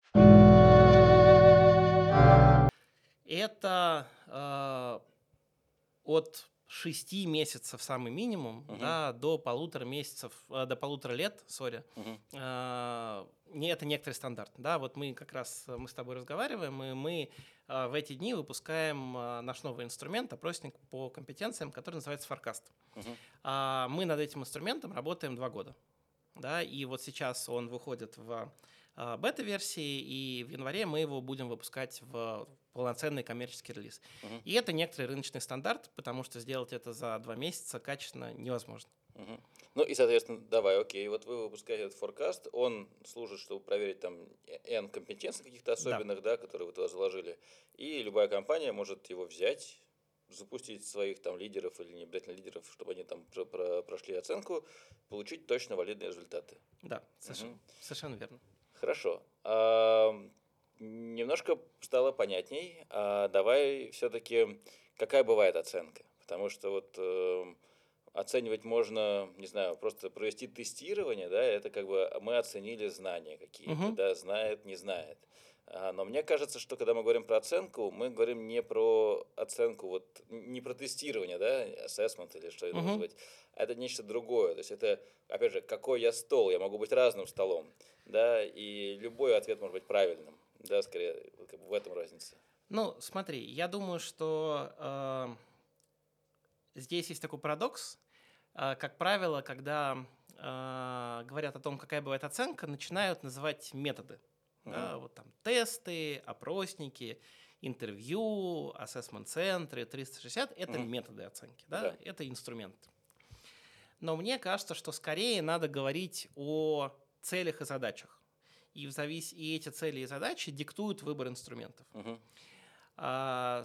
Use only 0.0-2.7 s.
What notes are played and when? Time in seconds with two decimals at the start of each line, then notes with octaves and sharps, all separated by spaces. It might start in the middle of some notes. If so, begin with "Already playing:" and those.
0.15 B1 G#2 E3 F#4 D5
2.12 B1 D3 G4 F5